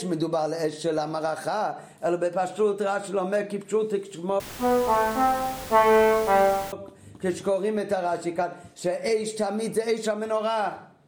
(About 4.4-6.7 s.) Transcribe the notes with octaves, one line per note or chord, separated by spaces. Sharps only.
B3
A3
C4
A3
G3